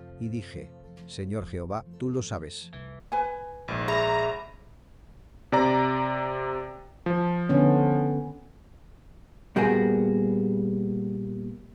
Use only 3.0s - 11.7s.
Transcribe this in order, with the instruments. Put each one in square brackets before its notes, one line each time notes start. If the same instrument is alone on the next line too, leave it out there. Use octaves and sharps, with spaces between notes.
[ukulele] B4 G#5
[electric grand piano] A#1 G#2
[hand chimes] G#4 E5 B5 [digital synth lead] A#5
[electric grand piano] C3 D5 A#5
F3
[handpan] D3 B3 C#4
[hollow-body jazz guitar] A#2 G3 A#3 B3 F#4 G#4